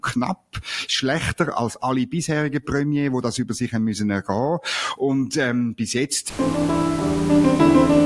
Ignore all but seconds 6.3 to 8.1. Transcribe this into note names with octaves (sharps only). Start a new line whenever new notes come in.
G2 E3 A3 C4
D4
E4
E2 D3 G3
D4
C4
E2 D3 A3 E4
C4
D4